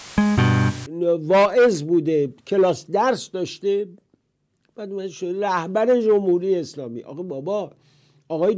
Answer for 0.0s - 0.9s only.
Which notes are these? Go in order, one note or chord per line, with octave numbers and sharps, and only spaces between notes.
G#3
G2 B2